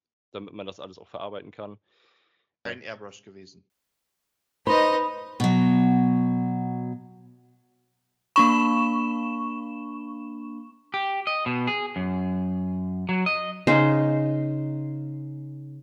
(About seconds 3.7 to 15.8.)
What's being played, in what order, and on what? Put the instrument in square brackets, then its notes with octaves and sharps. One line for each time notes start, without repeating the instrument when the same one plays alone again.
[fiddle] D#4 D#5 [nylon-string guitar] B4 C5 [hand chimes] B5 D#6
[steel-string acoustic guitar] B2 F#3
[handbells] A#3 D4 B5 [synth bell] C#6 E7
[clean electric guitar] G4
D#5
B2
G#4
F#2
F#3
D#5
[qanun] C#3 D#4 C5